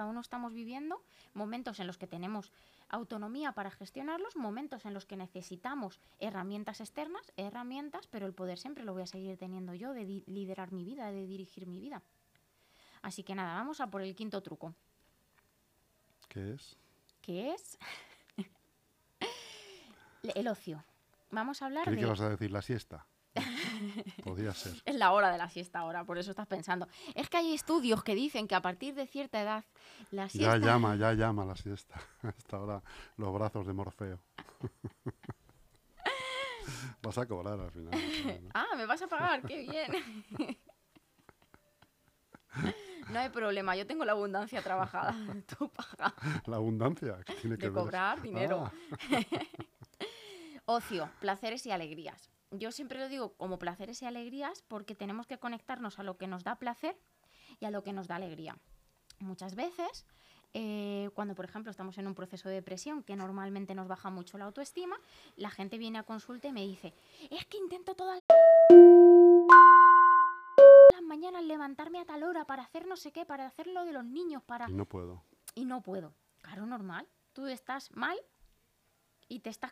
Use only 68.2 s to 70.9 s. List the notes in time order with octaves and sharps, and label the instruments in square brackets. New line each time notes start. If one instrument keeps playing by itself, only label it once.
[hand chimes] E5
F4
C6 F#6
C#5